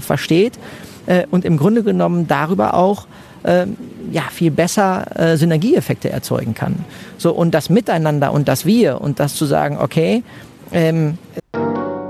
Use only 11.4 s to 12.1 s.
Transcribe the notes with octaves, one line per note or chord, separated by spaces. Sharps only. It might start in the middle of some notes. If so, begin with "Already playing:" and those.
G1 G2 E3 A#3 A#4
F#3 F#4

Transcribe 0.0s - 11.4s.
versteht äh, und im Grunde genommen darüber auch äh, ja, viel besser äh, Synergieeffekte erzeugen kann. So, und das Miteinander und das Wir und das zu sagen, okay, ähm,